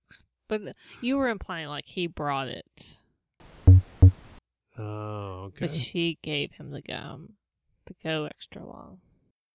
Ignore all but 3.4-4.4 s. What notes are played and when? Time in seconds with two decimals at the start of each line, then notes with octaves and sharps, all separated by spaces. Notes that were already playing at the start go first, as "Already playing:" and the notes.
3.67 F#2
4.02 F#2